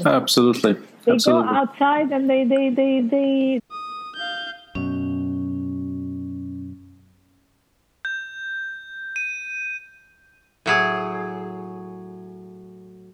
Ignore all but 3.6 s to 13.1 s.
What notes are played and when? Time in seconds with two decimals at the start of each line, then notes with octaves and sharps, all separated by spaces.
3.71 D#6
4.16 F5 G6
4.75 F#2 B2 C#4
8.05 G6
9.16 D#7
10.66 A2 F#3 G#4